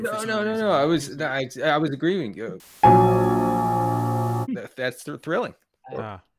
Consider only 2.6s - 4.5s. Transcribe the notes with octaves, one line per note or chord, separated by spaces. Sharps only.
A#1 F#3 G#5